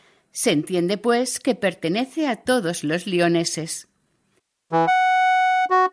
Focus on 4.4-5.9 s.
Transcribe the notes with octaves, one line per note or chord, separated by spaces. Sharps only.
E3
F#5
F#4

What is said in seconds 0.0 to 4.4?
Se entiende, pues, que pertenece a todos los lioneses.